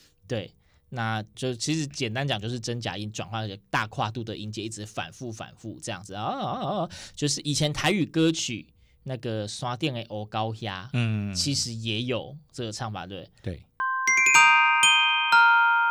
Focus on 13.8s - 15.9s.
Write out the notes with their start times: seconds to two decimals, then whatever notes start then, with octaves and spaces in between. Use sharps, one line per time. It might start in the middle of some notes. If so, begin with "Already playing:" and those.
Already playing: C6 G6
14.08 C7
14.17 D7
14.26 D#7
14.34 A#5 D#6 G6 D7 F7
14.83 D#7 G7
15.32 A#5 F6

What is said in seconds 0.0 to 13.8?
对，那就其实简单讲就是真假音转换一个大跨度的音阶，一直反复反复这样子啊啊啊！就是以前台语歌曲那个刷电的欧高压，嗯，其实也有这个唱法，对对。